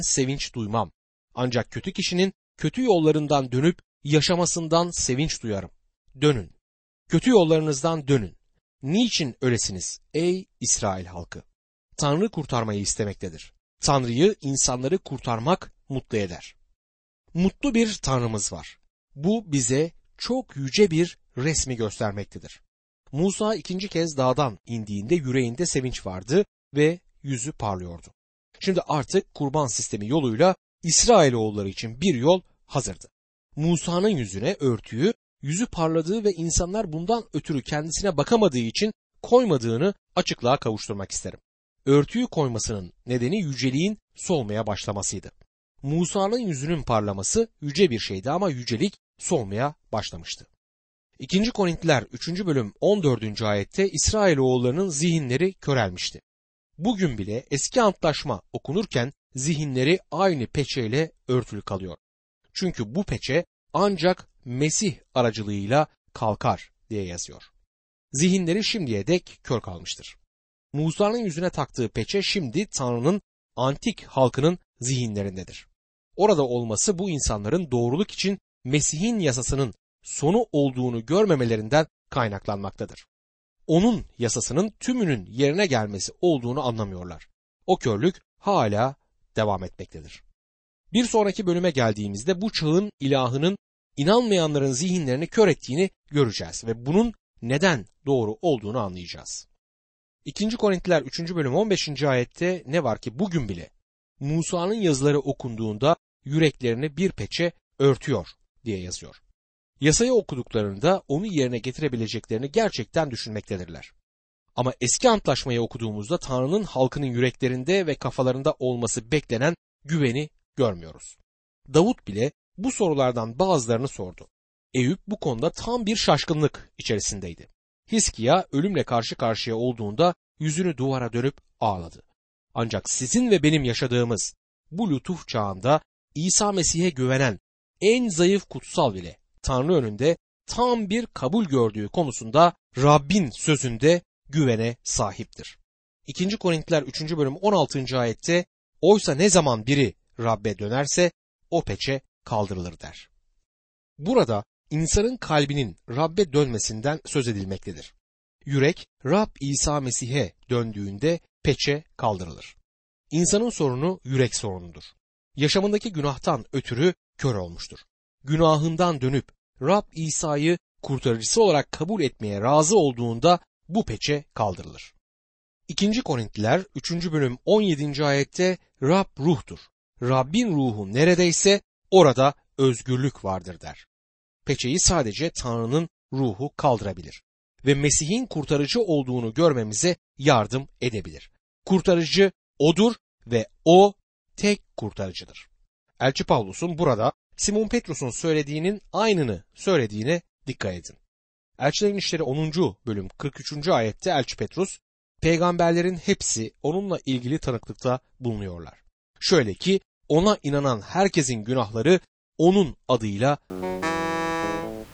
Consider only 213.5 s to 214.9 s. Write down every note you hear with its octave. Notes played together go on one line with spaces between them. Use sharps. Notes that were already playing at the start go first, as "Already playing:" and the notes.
Already playing: F#2
F#3
E3
G#2
A2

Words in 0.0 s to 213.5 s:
sevinç duymam. Ancak kötü kişinin kötü yollarından dönüp yaşamasından sevinç duyarım. Dönün. Kötü yollarınızdan dönün. Niçin ölesiniz ey İsrail halkı? Tanrı kurtarmayı istemektedir. Tanrı'yı insanları kurtarmak mutlu eder. Mutlu bir Tanrımız var. Bu bize çok yüce bir resmi göstermektedir. Musa ikinci kez dağdan indiğinde yüreğinde sevinç vardı ve yüzü parlıyordu. Şimdi artık kurban sistemi yoluyla İsrailoğulları için bir yol hazırdı. Musa'nın yüzüne örtüyü, yüzü parladığı ve insanlar bundan ötürü kendisine bakamadığı için koymadığını açıklığa kavuşturmak isterim. Örtüyü koymasının nedeni yüceliğin solmaya başlamasıydı. Musa'nın yüzünün parlaması yüce bir şeydi ama yücelik solmaya başlamıştı. 2. Korintiler 3. bölüm 14. ayette İsrailoğullarının zihinleri körelmişti. Bugün bile eski antlaşma okunurken zihinleri aynı peçeyle örtülü kalıyor. Çünkü bu peçe ancak Mesih aracılığıyla kalkar diye yazıyor. Zihinleri şimdiye dek kör kalmıştır. Musa'nın yüzüne taktığı peçe şimdi Tanrı'nın antik halkının zihinlerindedir. Orada olması bu insanların doğruluk için Mesih'in yasasının sonu olduğunu görmemelerinden kaynaklanmaktadır. Onun yasasının tümünün yerine gelmesi olduğunu anlamıyorlar. O körlük hala devam etmektedir. Bir sonraki bölüme geldiğimizde bu çağın ilahının inanmayanların zihinlerini kör ettiğini göreceğiz ve bunun neden doğru olduğunu anlayacağız. 2. Korintiler 3. bölüm 15. ayette ne var ki bugün bile Musa'nın yazıları okunduğunda yüreklerini bir peçe örtüyor diye yazıyor. Yasayı okuduklarında onu yerine getirebileceklerini gerçekten düşünmektedirler. Ama eski antlaşmayı okuduğumuzda Tanrı'nın halkının yüreklerinde ve kafalarında olması beklenen güveni görmüyoruz. Davut bile bu sorulardan bazılarını sordu. Eyüp bu konuda tam bir şaşkınlık içerisindeydi. Hiskiya ölümle karşı karşıya olduğunda yüzünü duvara dönüp ağladı. Ancak sizin ve benim yaşadığımız bu lütuf çağında İsa Mesih'e güvenen en zayıf kutsal bile Tanrı önünde tam bir kabul gördüğü konusunda Rabbin sözünde güvene sahiptir. 2. Korintiler 3. bölüm 16. ayette oysa ne zaman biri Rabbe dönerse o peçe kaldırılır der. Burada insanın kalbinin Rabbe dönmesinden söz edilmektedir. Yürek Rab İsa Mesih'e döndüğünde peçe kaldırılır. İnsanın sorunu yürek sorunudur. Yaşamındaki günahtan ötürü kör olmuştur. Günahından dönüp Rab İsa'yı kurtarıcısı olarak kabul etmeye razı olduğunda bu peçe kaldırılır. 2. Korintliler 3. bölüm 17. ayette Rab ruhtur. Rabbin ruhu neredeyse orada özgürlük vardır der. Peçeyi sadece Tanrı'nın ruhu kaldırabilir ve Mesih'in kurtarıcı olduğunu görmemize yardım edebilir. Kurtarıcı odur ve o tek kurtarıcıdır. Elçi Pavlus'un burada Simon Petrus'un söylediğinin aynını söylediğine dikkat edin. Elçilerin İşleri 10. bölüm 43. ayette Elçi Petrus, peygamberlerin hepsi onunla ilgili tanıklıkta bulunuyorlar. Şöyle ki ona inanan herkesin günahları onun adıyla